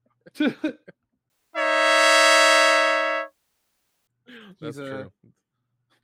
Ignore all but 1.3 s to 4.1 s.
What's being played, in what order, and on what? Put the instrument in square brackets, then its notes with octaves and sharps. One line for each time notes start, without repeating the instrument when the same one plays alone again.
[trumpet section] D#4 C#5 E5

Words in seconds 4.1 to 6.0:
He's a- true.